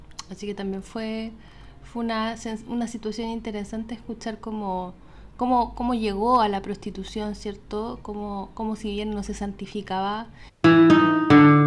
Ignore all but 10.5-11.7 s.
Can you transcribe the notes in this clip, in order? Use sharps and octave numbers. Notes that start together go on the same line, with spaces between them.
E3
D#4
D3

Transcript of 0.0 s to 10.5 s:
Así que también fue, fue una, una situación interesante escuchar cómo, cómo, cómo llegó a la prostitución, ¿cierto? Como, como si bien no se santificaba,